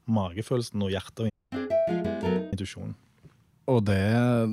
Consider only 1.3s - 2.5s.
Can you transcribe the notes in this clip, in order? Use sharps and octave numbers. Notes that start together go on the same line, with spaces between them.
C4 D4 G#4
E5 G5
F3 G#3 F4
G3 G#3 B3 E4
F#3 B3 A4 A#4
D#4